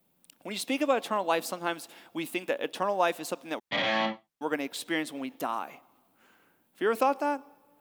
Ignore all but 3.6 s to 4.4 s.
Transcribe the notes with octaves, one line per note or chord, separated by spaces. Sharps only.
G2
F#2
A2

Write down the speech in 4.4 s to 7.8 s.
we're going to experience when we die. Have you ever thought that?